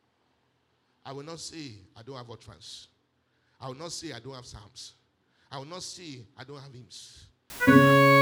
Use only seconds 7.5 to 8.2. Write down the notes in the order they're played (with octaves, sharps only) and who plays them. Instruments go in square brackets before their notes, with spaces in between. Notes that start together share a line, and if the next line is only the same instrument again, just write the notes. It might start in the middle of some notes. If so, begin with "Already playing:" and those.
[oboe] B4
[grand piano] C#3 [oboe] C#5